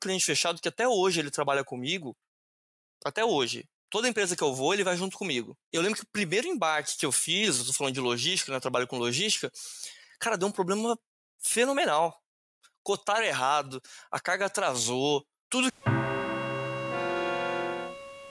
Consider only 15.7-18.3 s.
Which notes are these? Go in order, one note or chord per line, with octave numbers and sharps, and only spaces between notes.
C2 A2 C3 C#5
F3 B3 F4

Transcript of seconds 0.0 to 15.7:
cliente fechado, que até hoje ele trabalha comigo, até hoje, toda empresa que eu vou, ele vai junto comigo. Eu lembro que o primeiro embarque que eu fiz, tô falando de logística, né, eu trabalho com logística, cara, deu um problema fenomenal. cotaram errado, a carga atrasou, tudo